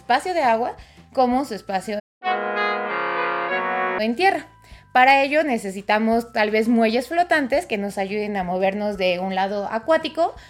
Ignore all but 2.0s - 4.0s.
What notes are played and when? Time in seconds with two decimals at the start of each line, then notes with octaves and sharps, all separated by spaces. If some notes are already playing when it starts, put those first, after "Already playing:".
2.23 A#2 G#3 B3 F#4
2.54 G#4
2.85 C#3 F3 A#3
3.16 B4
3.48 B2 F#3 A#3 C#5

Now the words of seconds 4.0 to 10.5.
en tierra. Para ello necesitamos tal vez muelles flotantes que nos ayuden a movernos de un lado acuático